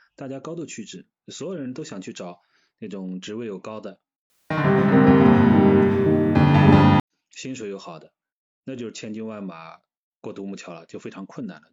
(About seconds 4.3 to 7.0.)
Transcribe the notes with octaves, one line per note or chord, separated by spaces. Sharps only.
D#3
D3
G#2 C3 G3
G#2 C3
D3
G#2 C3 C4 G4 A#4
F2 G#2
G2 A#2
G3 A#3 D#4 G4
C3
D#3 A#3
F2 D3
G2
G#3 D4 G#4
F2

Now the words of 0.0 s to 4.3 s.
大家高度趋之，所有人都想去找那种职位又高的、